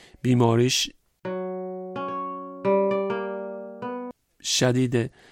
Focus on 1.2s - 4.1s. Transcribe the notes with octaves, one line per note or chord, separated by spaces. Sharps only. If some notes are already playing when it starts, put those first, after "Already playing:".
F#3
C#4
C#5
G3
D5
A#3
B3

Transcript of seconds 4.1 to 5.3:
شدیده